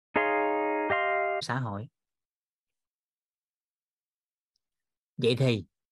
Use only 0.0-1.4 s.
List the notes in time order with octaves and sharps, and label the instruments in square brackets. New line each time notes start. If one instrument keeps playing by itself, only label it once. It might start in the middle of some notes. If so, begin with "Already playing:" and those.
[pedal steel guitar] D#4 G#4 C#5 F5 C6
G4 D#5 F5 C6